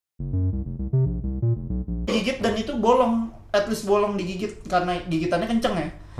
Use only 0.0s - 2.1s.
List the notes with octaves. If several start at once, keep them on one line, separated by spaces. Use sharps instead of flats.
F#1
F#2
C2
F1
C2
C3
A#1
C2
A#2
F1
B1
A#1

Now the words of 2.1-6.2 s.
digigit dan itu bolong at least bolong digigit karena gigitannya kenceng ya.